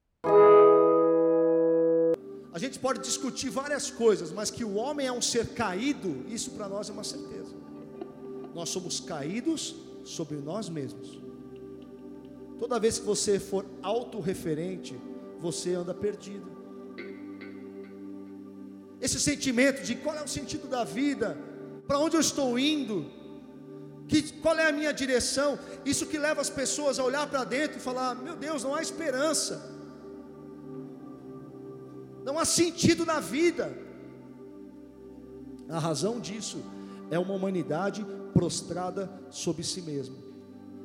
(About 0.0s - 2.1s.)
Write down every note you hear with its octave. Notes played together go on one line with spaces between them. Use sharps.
E3 G#4 D#5